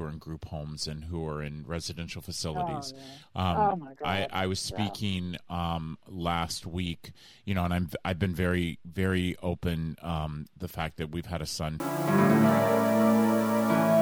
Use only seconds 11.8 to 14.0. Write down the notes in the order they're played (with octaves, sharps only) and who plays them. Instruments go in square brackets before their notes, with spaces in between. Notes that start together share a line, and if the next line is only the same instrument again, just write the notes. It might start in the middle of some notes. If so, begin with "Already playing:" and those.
Already playing: [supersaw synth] D3 F3 C#4 E4
[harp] G2
A2
A2
[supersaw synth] A3 C#4 E4 A#4 D5
[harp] E3 [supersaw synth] A3 C#4